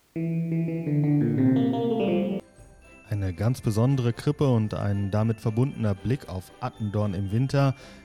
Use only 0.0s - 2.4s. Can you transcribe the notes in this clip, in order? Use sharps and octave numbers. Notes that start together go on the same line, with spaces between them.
E3
E3
E3
D3
D3
A#2
C3
A#3
A#3
A3
G3
F3
G3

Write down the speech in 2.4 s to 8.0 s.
Eine ganz besondere Krippe und ein damit verbundener Blick auf Attendorn im Winter